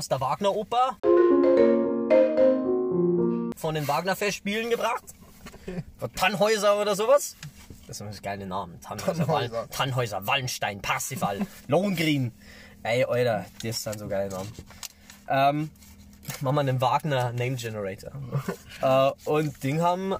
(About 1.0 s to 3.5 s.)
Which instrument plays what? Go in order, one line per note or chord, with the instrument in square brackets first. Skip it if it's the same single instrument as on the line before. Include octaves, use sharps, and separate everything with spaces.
[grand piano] F4 [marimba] G#4 C5
[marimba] F#4 A#4
[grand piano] C#4
[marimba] C5 D#5
[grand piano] A#3 [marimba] A#4 C#5
[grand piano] A#3
[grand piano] D#4 [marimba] C5 D#5
[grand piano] C4 [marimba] C5 D#5
[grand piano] F#4
F3
A#3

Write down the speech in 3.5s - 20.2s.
von den Wagner-Festspielen gebracht. Von Tannhäuser oder sowas. Das sind geile Namen. Tannhäuser, Tannhäuser. Tannhäuser Wallenstein, Parsifal, Lohengrin. Ey, Alter, das sind so geile Namen. Ähm, machen wir einen Wagner Name Generator. äh, und Ding haben,